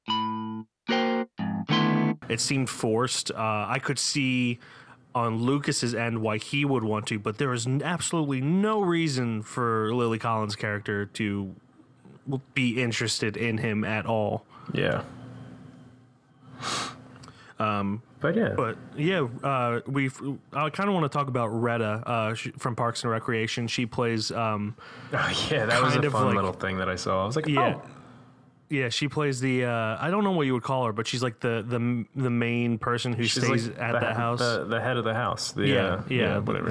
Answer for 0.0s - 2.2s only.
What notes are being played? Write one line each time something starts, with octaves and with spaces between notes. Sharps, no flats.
A2 B5
A#3 F#4 A#4 C5 G5
F2 G#2
D3 D#3 A3 B3 E4 C6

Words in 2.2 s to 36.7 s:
it seemed forced. Uh, I could see on Lucas's end why he would want to, but there was absolutely no reason for Lily Collins' character to be interested in him at all. Yeah. Um, but yeah, But yeah, uh, we. I kind of want to talk about Retta uh, from Parks and Recreation. She plays. Um, oh, yeah, that was a fun like- little thing that I saw. I was like, yeah, oh, yeah. She plays the. Uh, I don't know what you would call her, but she's like the the the main person who she's stays like at the, the, house. the, the head of the house. The, yeah, uh, yeah, whatever.